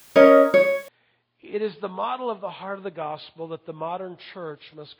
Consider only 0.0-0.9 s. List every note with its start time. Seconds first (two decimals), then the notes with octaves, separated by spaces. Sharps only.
0.16 C#4 A#4 C#5 D#5
0.54 C#5